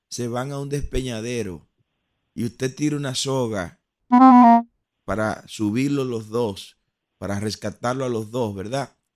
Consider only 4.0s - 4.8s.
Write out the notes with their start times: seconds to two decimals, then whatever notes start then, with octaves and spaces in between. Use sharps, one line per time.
4.12 B3
4.19 C4
4.31 B3
4.43 A#3